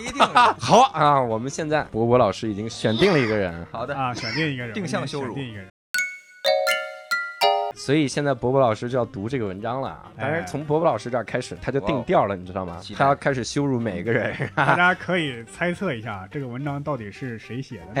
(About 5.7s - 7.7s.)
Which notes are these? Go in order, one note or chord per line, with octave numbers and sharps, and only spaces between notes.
F#6 C#7
C#5 D#5 F#5
F6 A6 C7 C#7 F7 F#7
F6 B6
G#4 D5 F5 G5 A#5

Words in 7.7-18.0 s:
所以现在博博老师就要读这个文章了啊。但是从博博老师这儿开始，他就定调了，你知道吗他要开始羞辱每一个人。大家可以猜测一下这个文章到底是谁写的？